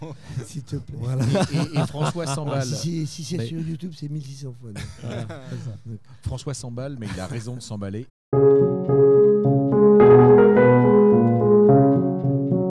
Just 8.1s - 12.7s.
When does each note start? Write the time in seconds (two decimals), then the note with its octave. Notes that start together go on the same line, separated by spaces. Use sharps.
8.33 C#3 G#4
8.61 F#3
8.88 C#3 G#4
9.16 G#3
9.44 C#3
9.72 G#3
10.00 B2 G#4
10.19 G#4
10.28 G#3
10.38 A#4
10.56 B2 B4
10.84 G#3
11.12 A#2
11.41 G#3
11.69 C#3
11.96 F#3
12.23 C#3
12.51 F#3